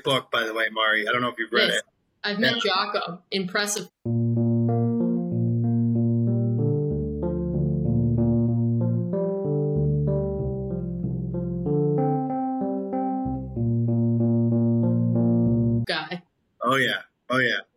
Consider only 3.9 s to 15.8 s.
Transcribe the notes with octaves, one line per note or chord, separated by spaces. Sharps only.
A#2
A#2
A#3
F3
A#2
A#3
A#2
G3
D3
D2
F3
D2
A#2
A#2
A#2
F3
G3
D3
D2
G3
C2
F3
C2
F3
D3
C4
C4
G3
C4
C2
A#2
A#2
A#2
A#2
F3
A#2
C2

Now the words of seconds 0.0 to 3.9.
book, by the way, Mari. I don't know if you've read yes. it. I've met yeah. Jocko. Impressive